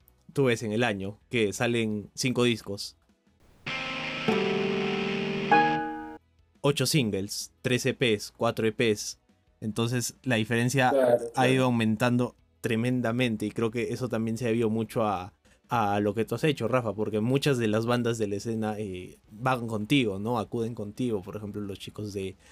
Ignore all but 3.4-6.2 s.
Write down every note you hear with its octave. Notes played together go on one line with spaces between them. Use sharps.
D#2 C4
G3 A3 F#4 F#5
A#3 D#4 G#5 F#6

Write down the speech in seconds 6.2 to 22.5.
ocho singles, tres EPs, cuatro EPs. Entonces la diferencia ha ido aumentando tremendamente y creo que eso también se ha debido mucho a, a lo que tú has hecho, Rafa, porque muchas de las bandas de la escena eh, van contigo, ¿no? Acuden contigo, por ejemplo, los chicos de